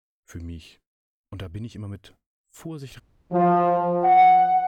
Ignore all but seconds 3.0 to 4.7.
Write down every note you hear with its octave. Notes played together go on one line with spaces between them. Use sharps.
F3
F#5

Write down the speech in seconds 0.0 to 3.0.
Für mich. Und da bin ich immer mit Vorsicht